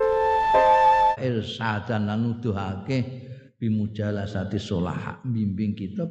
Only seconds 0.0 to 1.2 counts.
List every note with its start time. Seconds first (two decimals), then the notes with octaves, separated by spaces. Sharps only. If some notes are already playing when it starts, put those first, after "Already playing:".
Already playing: A4 C5
0.09 A5
0.54 C5 D#5